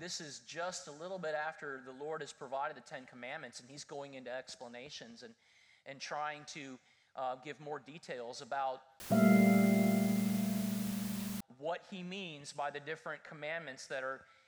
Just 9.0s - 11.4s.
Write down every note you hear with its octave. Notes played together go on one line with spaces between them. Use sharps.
A#2 G3 A3 A#3 E5 F5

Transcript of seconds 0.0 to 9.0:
This is just a little bit after the Lord has provided the Ten Commandments, and he's going into explanations and, and trying to uh, give more details about